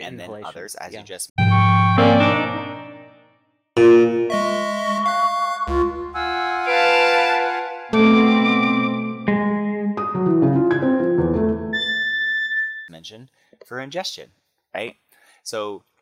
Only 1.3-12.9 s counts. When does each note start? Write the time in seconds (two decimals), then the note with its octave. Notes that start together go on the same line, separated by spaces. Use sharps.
1.38 G#2 B2 F3 G5
1.51 C#6
1.98 A#3 C4 C#4 D5
2.20 D4 D#4
3.77 A#2
4.30 G#3 D#5 E5 C#6
5.06 F5 F#6
5.68 C#2 F4
6.14 F4 F#5 G#5 E6
6.67 B4 F5 A5 D7
7.93 B2 A3 C4 D6
9.28 G#3
9.97 D#6
10.15 F#3
10.26 E3
10.42 C#3
10.55 F4
10.71 G#6
10.82 C4
11.00 F3
11.18 E2
11.35 A3
11.73 A6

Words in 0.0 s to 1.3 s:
and then others, as yeah. you just